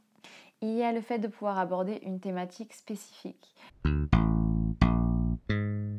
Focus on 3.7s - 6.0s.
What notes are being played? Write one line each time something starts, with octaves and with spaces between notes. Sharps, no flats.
D2
A1
A#1
G#2